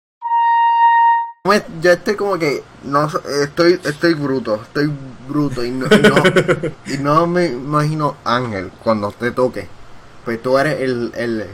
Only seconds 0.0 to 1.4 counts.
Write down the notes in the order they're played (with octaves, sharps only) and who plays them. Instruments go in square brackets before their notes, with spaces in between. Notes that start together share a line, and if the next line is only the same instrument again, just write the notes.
[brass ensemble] A#5